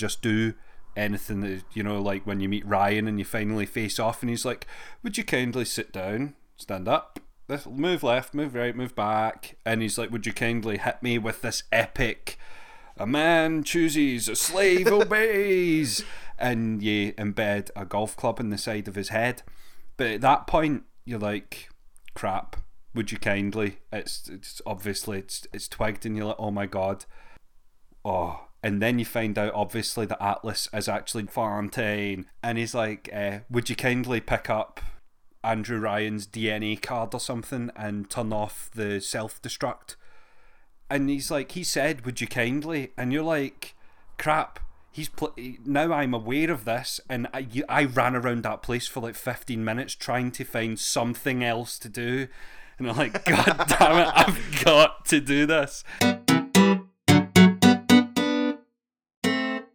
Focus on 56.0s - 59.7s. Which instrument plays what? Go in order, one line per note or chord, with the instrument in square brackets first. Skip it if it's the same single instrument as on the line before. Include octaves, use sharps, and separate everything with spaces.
[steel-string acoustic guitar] G3 B3
C3 E3
E3 G3
D3 F#3
F#3 A3
G3 B3
B3 D4
B3 D4
A3 C4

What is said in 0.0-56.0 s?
just do anything that you know, like when you meet Ryan and you finally face off, and he's like, "Would you kindly sit down, stand up?" This move left, move right, move back, and he's like, "Would you kindly hit me with this epic a man chooses, a slave obeys, and you embed a golf club in the side of his head. But at that point, you're like, crap. Would you kindly? It's it's obviously it's it's twigged, and you're like, oh my god, oh. And then you find out, obviously, that Atlas is actually Fontaine, and he's like, uh, would you kindly pick up Andrew Ryan's DNA card or something and turn off the self destruct? and he's like, he said, "Would you kindly?" And you're like, "Crap." He's pl- now I'm aware of this, and I, I ran around that place for like 15 minutes trying to find something else to do, and I'm like, God damn it, I've got to do this.